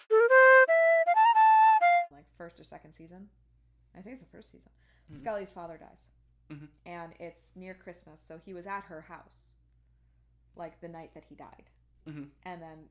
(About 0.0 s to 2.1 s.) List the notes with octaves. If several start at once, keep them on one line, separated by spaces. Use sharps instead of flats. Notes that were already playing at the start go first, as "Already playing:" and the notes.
A4
A#4
C5
E5
F5
A5
A#5
A5
F5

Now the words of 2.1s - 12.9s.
like first or second season, I think it's the first season, Scully's father dies, Mhm. and it's near Christmas, so he was at her house, like the night that he died. Mhm. And then